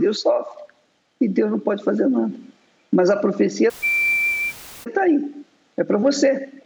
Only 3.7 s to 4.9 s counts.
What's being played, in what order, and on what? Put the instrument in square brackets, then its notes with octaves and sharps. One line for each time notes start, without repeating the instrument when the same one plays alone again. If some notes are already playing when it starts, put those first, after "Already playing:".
[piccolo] D7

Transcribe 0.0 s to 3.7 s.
Deus, sofre. E Deus não pode fazer nada. Mas a profecia